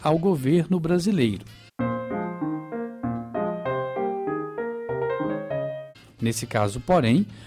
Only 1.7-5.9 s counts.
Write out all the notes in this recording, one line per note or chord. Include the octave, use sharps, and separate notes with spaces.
A#2 C5
F3 G#3
D#3
A#3
A#2
F3 G#3 D#5
C3 C5
G3 A#3 G4
D#3 G#4
A#3 A#4
C3 A#4
A#4
C5
D#3 G#3
C#5
C#3 D#5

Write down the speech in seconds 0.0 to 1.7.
ao governo brasileiro.